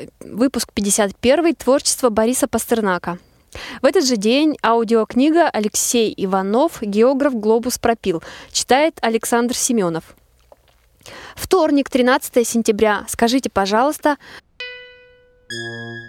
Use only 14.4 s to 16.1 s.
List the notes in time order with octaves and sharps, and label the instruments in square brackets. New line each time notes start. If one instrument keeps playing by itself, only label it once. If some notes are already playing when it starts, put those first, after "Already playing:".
[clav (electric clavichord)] B4
[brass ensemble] A#2 [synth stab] G#6 A6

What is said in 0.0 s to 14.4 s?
выпуск 51, творчество Бориса Пастернака. В этот же день аудиокнига Алексей Иванов «Географ Глобус пропил» читает Александр Семенов. Вторник, 13 сентября. Скажите, пожалуйста,